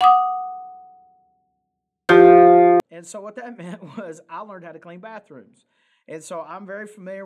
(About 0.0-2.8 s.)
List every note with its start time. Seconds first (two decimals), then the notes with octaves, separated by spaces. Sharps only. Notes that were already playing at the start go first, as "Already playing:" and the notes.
0.01 F#5 D6 D#6
2.09 F3 F4 G4 G6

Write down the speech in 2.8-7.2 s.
And so what that meant was I learned how to clean bathrooms. And so I'm very familiar